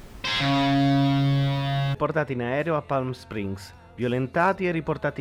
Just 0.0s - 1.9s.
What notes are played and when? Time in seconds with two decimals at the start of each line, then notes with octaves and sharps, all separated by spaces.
0.24 G#4 C5
0.40 C#3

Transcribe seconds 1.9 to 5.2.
portati in aereo a Palm Springs, violentati e riportati